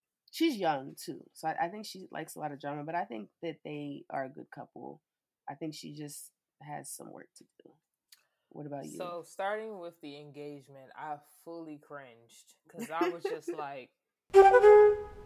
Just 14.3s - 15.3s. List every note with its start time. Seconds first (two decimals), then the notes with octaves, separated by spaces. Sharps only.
14.34 G4
14.43 G5
14.52 B4
14.61 G#4